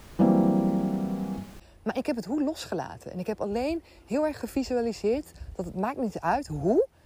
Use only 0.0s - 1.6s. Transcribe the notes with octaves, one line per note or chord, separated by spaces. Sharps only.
E3 F#3 G3 A#3 C4